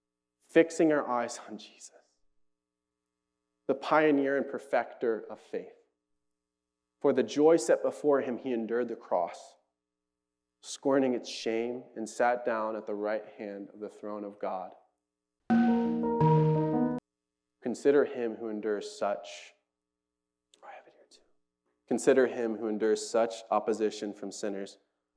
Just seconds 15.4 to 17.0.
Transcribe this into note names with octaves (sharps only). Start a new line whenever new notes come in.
F3 A#3
A#4
D#4
A#4
D#3 D#4
A#4
D#4
B3